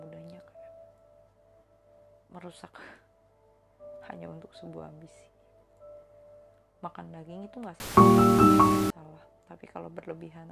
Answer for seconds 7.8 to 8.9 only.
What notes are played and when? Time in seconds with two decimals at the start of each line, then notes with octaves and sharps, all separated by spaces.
7.97 A#2 G3 C#6
8.18 E6
8.39 G#2 G3 E6
8.60 C#6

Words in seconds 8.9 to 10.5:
salah, tapi kalau berlebihan